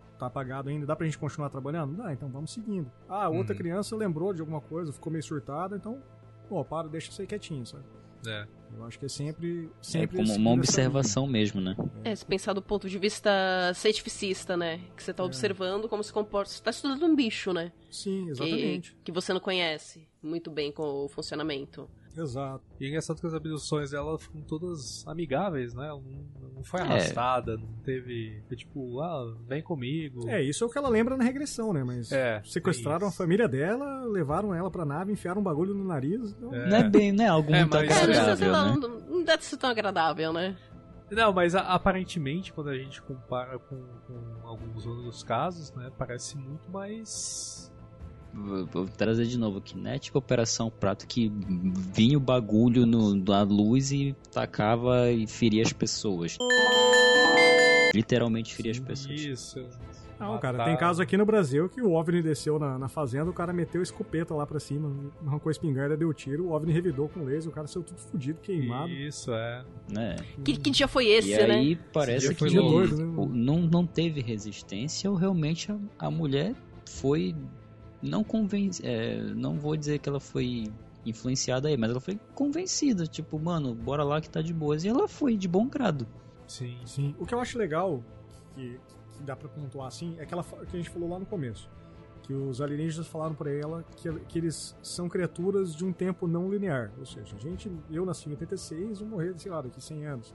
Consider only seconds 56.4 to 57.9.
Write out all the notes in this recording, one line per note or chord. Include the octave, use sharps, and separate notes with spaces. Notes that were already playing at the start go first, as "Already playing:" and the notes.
Already playing: B3 G7
A6
A3
B3
A3 G7
A6
D3 A6
E3
D3 C7
A6